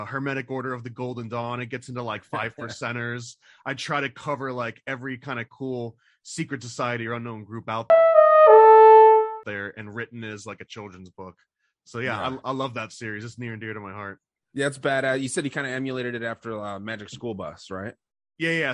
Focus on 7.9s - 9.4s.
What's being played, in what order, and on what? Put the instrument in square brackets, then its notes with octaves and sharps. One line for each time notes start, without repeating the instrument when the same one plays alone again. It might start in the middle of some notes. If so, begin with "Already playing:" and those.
Already playing: [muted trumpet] E5
D#5
A4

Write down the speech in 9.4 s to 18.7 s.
there and written as like a children's book so yeah, yeah. I, I love that series it's near and dear to my heart yeah, it's bad. You said he kind of emulated it after uh, Magic School Bus, right? Yeah, yeah.